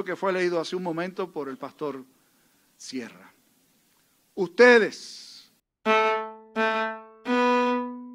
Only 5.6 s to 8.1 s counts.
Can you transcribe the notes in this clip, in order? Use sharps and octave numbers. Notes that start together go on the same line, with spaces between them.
A3
A3
B3